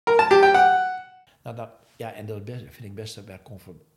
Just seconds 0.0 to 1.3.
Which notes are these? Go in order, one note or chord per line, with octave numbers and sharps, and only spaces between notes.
A#4
A5
G4
G5
F#5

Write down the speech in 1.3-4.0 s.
Nou, dat, ja, en dat vind ik best wel confron-